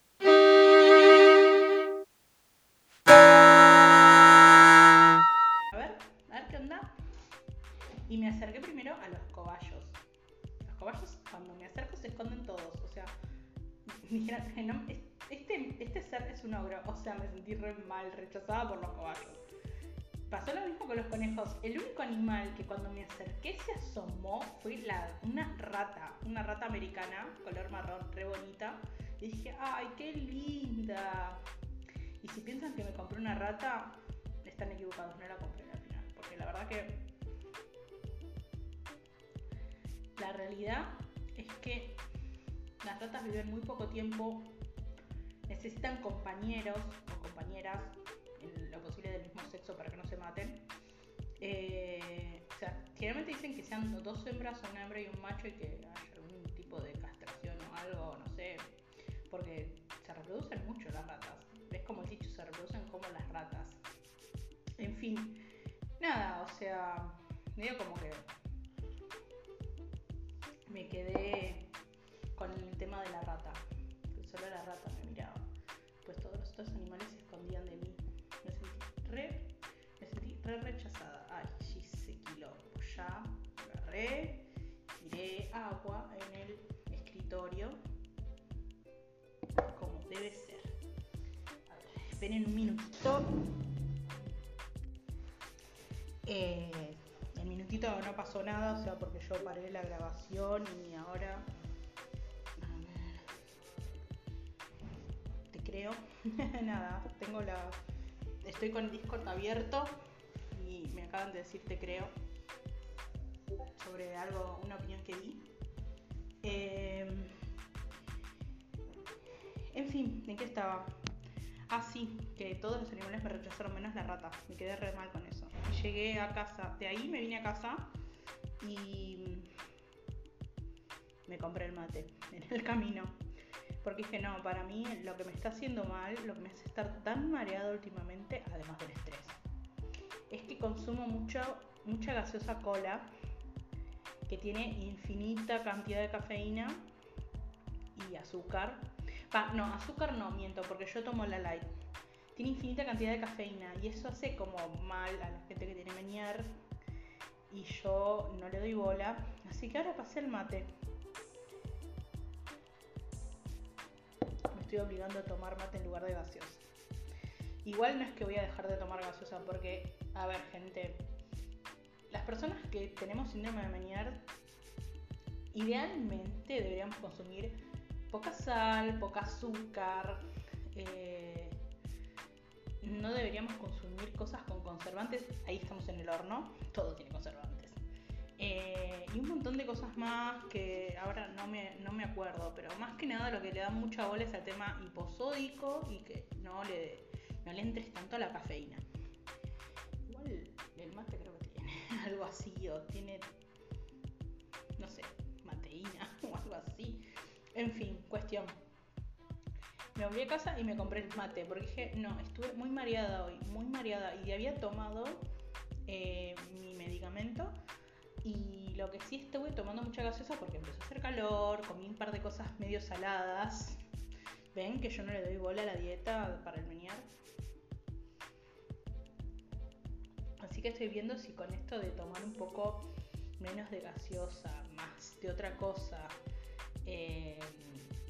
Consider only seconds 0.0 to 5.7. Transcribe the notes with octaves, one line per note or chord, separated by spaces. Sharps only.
D#4 G4
E3 C#4 D5 G#5 A#5 E6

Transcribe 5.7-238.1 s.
a ver, a ver qué onda. Y me acerqué primero a los cobayos. Los cobayos, cuando me acerco, se esconden todos. O sea, dijeron, no, este, este ser es un ogro, o sea, me sentí re mal, rechazada por los caballos. Pasó lo mismo con los conejos. El único animal que cuando me acerqué se asomó fue una rata, una rata americana, color marrón, re bonita. Y dije, ¡ay, qué linda! Y si piensan que me compré una rata, están equivocados, no la compré al final. Porque la verdad que. La realidad es que las ratas viven muy poco tiempo necesitan compañeros o compañeras, en lo posible del mismo sexo para que no se maten. Eh, o sea, generalmente dicen que sean dos hembras, una hembra y un macho y que haya algún tipo de castración o algo, no sé, porque se reproducen mucho las ratas. Es como el dicho, se reproducen como las ratas. En fin, nada, o sea, medio como que me quedé con el tema de la rata. Solo la rata me pues todos los otros animales se escondían de mí. Me sentí re, sentí re rechazada. Ay, sí, quilombo. Ya agarré, tiré agua en el escritorio como debe ser. A ver, esperen un minutito. Eh, el minutito no pasó nada, o sea, porque yo paré la grabación y ahora creo. Nada, tengo la. Estoy con el Discord abierto y me acaban de decir te creo sobre algo, una opinión que di. Em, en fin, ¿en qué estaba? Ah, sí, que todos los animales me rechazaron menos la rata. Me quedé re mal con eso. Llegué a casa, de ahí me vine a casa y me compré el mate en el camino. Porque dije, no, para mí lo que me está haciendo mal, lo que me hace estar tan mareado últimamente, además del estrés, es que consumo mucho, mucha gaseosa cola que tiene infinita cantidad de cafeína y azúcar. no, azúcar no, miento, porque yo tomo la light. Tiene infinita cantidad de cafeína y eso hace como mal a la gente que tiene meñar y yo no le doy bola. Así que ahora pasé el mate. Obligando a tomar mate en lugar de gaseosa. Igual no es que voy a dejar de tomar gaseosa porque, a ver, gente, las personas que tenemos síndrome de Menier, idealmente deberíamos consumir poca sal, poca azúcar, eh, no deberíamos consumir cosas con conservantes, ahí estamos en el horno, todo tiene conservantes. Eh, y un montón de cosas más que ahora no me, no me acuerdo, pero más que nada lo que le da mucha bola es al tema hiposódico y que no le, no le entres tanto a la cafeína. Igual el mate creo que tiene algo así, o tiene, no sé, mateína o algo así. En fin, cuestión. Me volví a casa y me compré el mate porque dije, no, estuve muy mareada hoy, muy mareada y había tomado eh, mi medicamento Y lo que sí estuve tomando mucha gaseosa porque empezó a hacer calor, comí un par de cosas medio saladas. Ven que yo no le doy bola a la dieta para el meniar. Así que estoy viendo si con esto de tomar un poco menos de gaseosa, más de otra cosa, eh,